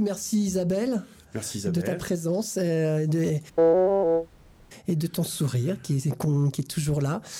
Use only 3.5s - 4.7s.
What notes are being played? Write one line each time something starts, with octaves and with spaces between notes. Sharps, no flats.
E3
F#3
G3
E3